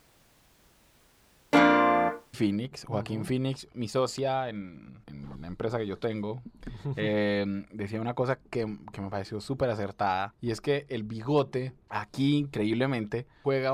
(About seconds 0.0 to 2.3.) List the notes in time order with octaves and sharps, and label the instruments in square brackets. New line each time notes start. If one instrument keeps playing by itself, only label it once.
[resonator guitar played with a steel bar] F2 F3 A#3 D4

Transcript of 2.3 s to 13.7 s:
Phoenix. Joaquín. Phoenix, mi socia en, en la empresa que yo tengo, eh, decía una cosa que, que me pareció súper acertada. Y es que el bigote aquí, increíblemente, juega